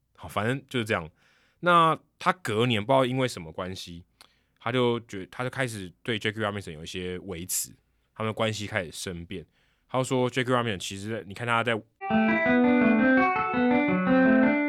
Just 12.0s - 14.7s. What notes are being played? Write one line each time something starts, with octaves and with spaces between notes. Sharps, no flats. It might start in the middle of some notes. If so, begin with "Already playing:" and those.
Already playing: G4
A3
E4
B3
D4
A3
C4
F#4
A4
B3
D4
F#3
C4
A3
D4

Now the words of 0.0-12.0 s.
好，反正就是这样。那他隔年不知道因为什么关系，他就觉他就开始对 Jackie Robinson 有一些维持，他们的关系开始生变。他就说 Jackie Robinson 其实你看他在